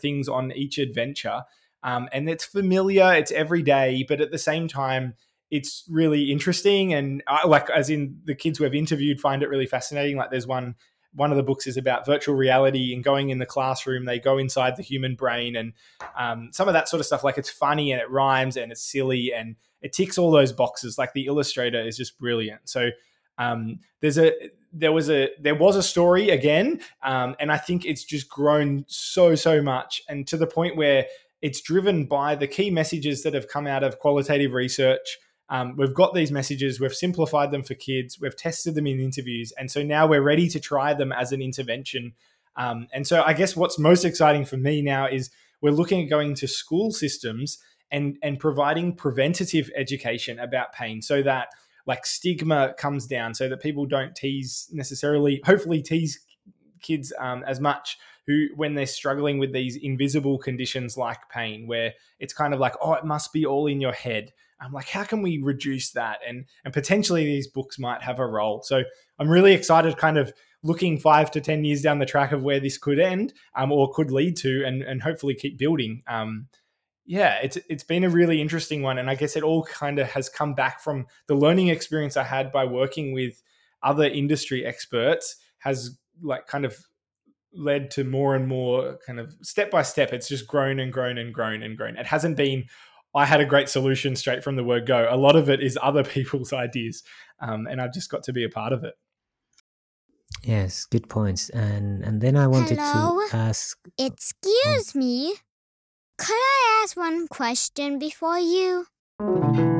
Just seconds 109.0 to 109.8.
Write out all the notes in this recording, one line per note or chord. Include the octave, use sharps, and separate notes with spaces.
G#3
F#3
E3
B2 D3 A3 E4
E3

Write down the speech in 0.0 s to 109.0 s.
things on each adventure. Um, and it's familiar, it's everyday, but at the same time, it's really interesting and I, like as in the kids we've interviewed find it really fascinating. Like there's one one of the books is about virtual reality and going in the classroom they go inside the human brain and um, some of that sort of stuff. Like it's funny and it rhymes and it's silly and it ticks all those boxes. Like the illustrator is just brilliant. So um, there's a there was a there was a story again um, and i think it's just grown so so much and to the point where it's driven by the key messages that have come out of qualitative research um, we've got these messages, we've simplified them for kids, we've tested them in interviews, and so now we're ready to try them as an intervention. Um, and so I guess what's most exciting for me now is we're looking at going to school systems and and providing preventative education about pain so that like stigma comes down so that people don't tease necessarily hopefully tease kids um, as much who when they're struggling with these invisible conditions like pain where it's kind of like oh it must be all in your head i'm like how can we reduce that and and potentially these books might have a role so i'm really excited kind of looking five to ten years down the track of where this could end um, or could lead to and and hopefully keep building um, yeah, it's it's been a really interesting one, and I guess it all kind of has come back from the learning experience I had by working with other industry experts has like kind of led to more and more kind of step by step. It's just grown and grown and grown and grown. It hasn't been I had a great solution straight from the word go. A lot of it is other people's ideas, um, and I've just got to be a part of it. Yes, good points. And and then I wanted Hello? to ask. Excuse me. Could I ask one question before you?